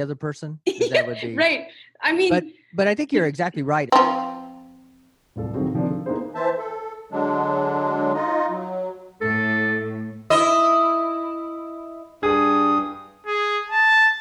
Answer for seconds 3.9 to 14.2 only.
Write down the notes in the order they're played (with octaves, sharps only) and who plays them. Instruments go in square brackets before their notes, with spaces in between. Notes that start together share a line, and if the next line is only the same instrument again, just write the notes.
[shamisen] F3 C4
[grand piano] D1 C2 F4 A4
D#3 F#3 C4 F#4 G#4
D3 D#3 F3 A#3 C4 D4
A4
A#3 B3 D#4 E4 G#4 C5
[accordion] E3 C5 E5 A5
A4
D3 F#3 G#3 D4
D#4 F4 D#5
F#3
[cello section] A2 [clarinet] A4
[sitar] E4 D#5
[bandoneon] G2 D#6 [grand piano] G#4
[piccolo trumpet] G#4
A5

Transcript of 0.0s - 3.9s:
other person. that would be right. I mean, but but I think you're exactly right.